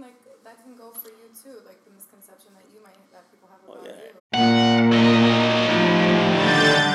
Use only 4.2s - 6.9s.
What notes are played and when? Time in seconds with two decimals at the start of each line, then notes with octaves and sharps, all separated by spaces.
4.34 A#2 F#5
4.92 F#3 D#5
5.68 A2 D#3 F3 G3
6.32 D3 G6 A6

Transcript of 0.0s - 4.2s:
Like that can go for you too. Like the misconception that you might that people have Oh yeah, you.